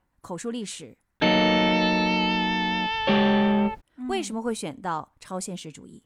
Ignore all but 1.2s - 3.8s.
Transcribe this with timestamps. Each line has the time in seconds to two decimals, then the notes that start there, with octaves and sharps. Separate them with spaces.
1.22 F#3 A#3 D#4 A4
3.07 G#3 G4 C#5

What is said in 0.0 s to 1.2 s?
口述历史？